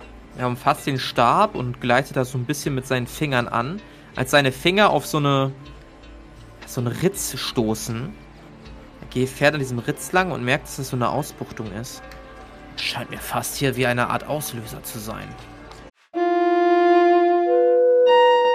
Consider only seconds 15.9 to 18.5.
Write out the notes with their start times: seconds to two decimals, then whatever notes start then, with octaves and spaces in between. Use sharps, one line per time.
16.15 E4 F4
17.47 B4
18.07 A#5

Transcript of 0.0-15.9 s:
Er umfasst den Stab und gleitet das so ein bisschen mit seinen Fingern an. Als seine Finger auf so eine so einen Ritz stoßen, er fährt an diesem Ritz lang und merkt, dass das so eine Ausbuchtung ist. Scheint mir fast hier wie eine Art Auslöser zu sein.